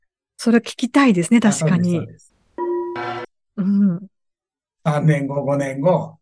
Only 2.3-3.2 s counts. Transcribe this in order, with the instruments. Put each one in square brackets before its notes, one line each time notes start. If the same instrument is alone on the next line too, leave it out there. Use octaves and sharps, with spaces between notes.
[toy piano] F4
[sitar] A#2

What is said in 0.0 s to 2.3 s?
それ聞きたいですね、確かに。